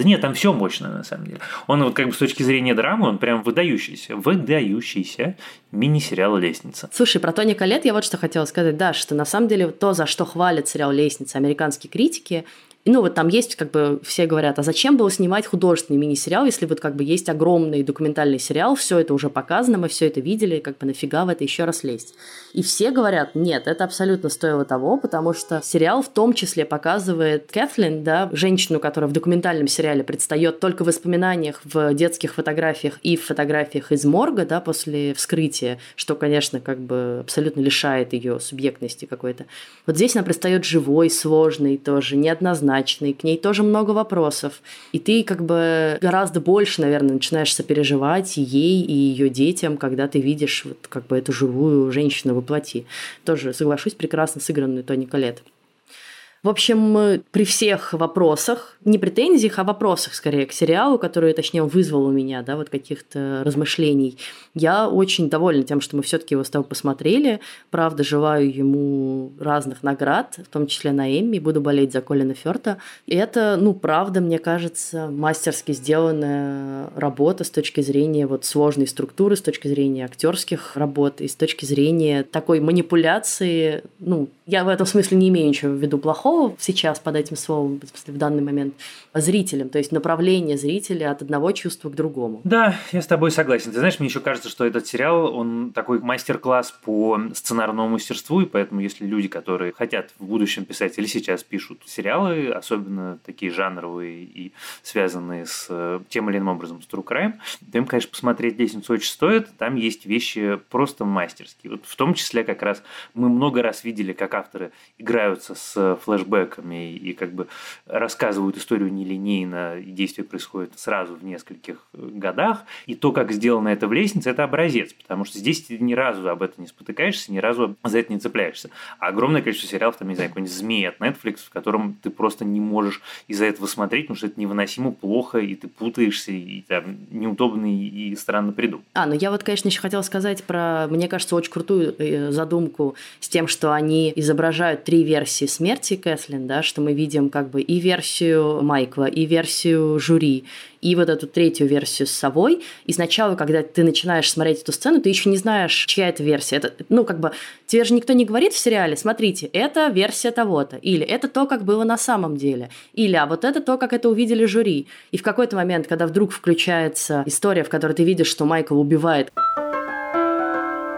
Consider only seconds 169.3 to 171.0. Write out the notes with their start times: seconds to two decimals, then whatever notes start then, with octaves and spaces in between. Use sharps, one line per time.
169.37 E5
169.57 D4
169.73 C5
169.88 G#5
170.14 E4
170.39 F#5
170.54 C5